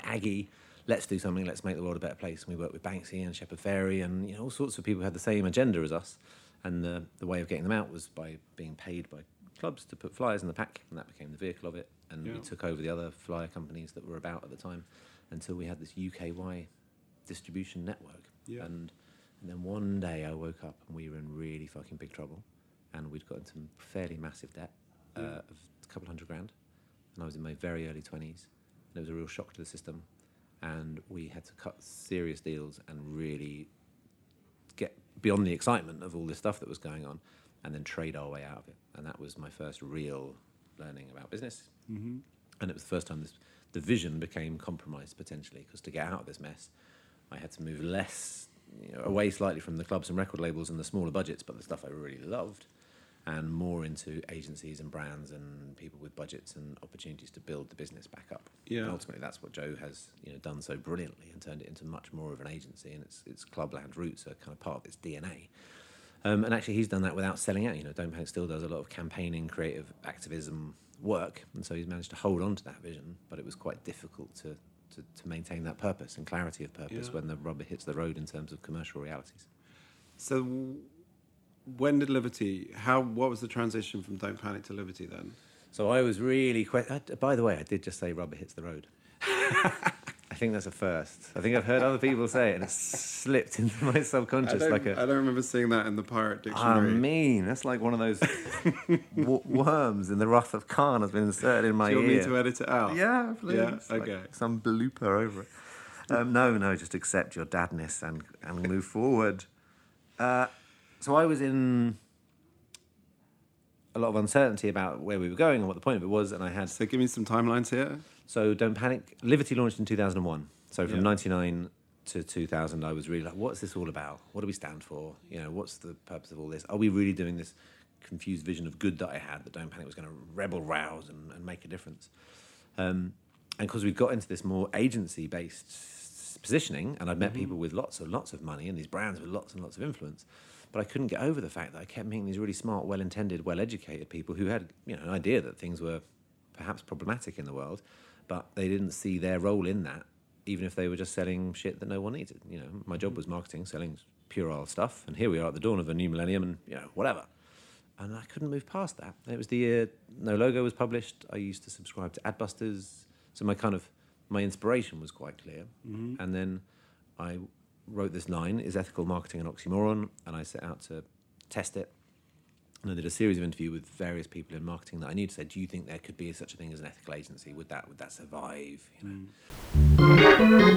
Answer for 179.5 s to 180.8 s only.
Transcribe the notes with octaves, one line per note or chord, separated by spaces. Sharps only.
D2
D3 F3 C6
D#4 G4 G#4 C#5 F#5 A#5
A3 B4
F#3 G#4 C6 A#6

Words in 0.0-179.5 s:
aggy. Let's do something. Let's make the world a better place. And we worked with Banksy and Shepard Fairey and you know all sorts of people who had the same agenda as us. And the the way of getting them out was by being paid by clubs to put flyers in the pack, and that became the vehicle of it. And Yeah. we took over the other flyer companies that were about at the time until we had this UKY distribution network. Yeah. And and then one day I woke up and we were in really fucking big trouble, and we'd got into some fairly massive debt uh, Yeah. of a couple hundred grand, and I was in my very early twenties, and it was a real shock to the system, and we had to cut serious deals and really get beyond the excitement of all this stuff that was going on, and then trade our way out of it, and that was my first real learning about business, mm-hmm. and it was the first time this the vision became compromised potentially because to get out of this mess I had to move less you know, away slightly from the clubs and record labels and the smaller budgets, but the stuff I really loved, and more into agencies and brands and people with budgets and opportunities to build the business back up. Yeah. And ultimately, that's what Joe has you know done so brilliantly and turned it into much more of an agency, and its its clubland roots are kind of part of its DNA. Um, and actually, he's done that without selling out. You know, Don't Panic still does a lot of campaigning, creative activism work, and so he's managed to hold on to that vision. But it was quite difficult to to, to maintain that purpose and clarity of purpose Yeah. when the rubber hits the road in terms of commercial realities. So, when did Livity? How? What was the transition from Don't Panic to Livity then? So I was really. Que- I, by the way, I did just say rubber hits the road. I think that's a first. I think I've heard other people say it, and it's slipped into my subconscious don't, like I a. don't remember seeing that in the pirate dictionary. I mean, that's like one of those w- worms in the wrath of Khan has been inserted in my Do you want ear. me to edit it out? Yeah, please. Yeah, Like okay. some blooper over it. Um, no, no, just accept your dadness and, and move forward. Uh, so I was in a lot of uncertainty about where we were going and what the point of it was, and I had So give me some timelines here. So Don't Panic. Livity launched in 2001. So from Yeah. 99 to 2000, I was really like, what's this all about? What do we stand for? You know, what's the purpose of all this? Are we really doing this confused vision of good that I had that Don't Panic was going to rebel rouse and, and make a difference? Um, and because we got into this more agency based positioning, and I'd met people with lots and lots of money and these brands with lots and lots of influence, but I couldn't get over the fact that I kept meeting these really smart, well intended, well educated people who had you know an idea that things were perhaps problematic in the world, but they didn't see their role in that, even if they were just selling shit that no one needed. You know, my job mm-hmm. was marketing, selling puerile stuff, and here we are at the dawn of a new millennium, and you know, whatever. And I couldn't move past that. It was the year No Logo was published. I used to subscribe to Adbusters, so my kind of my inspiration was quite clear. Mm-hmm. And then I wrote this line: "Is ethical marketing an oxymoron?" And I set out to test it. And I did a series of interviews with various people in marketing that I knew to say, do you think there could be such a thing as an ethical agency? Would that would that survive? You know,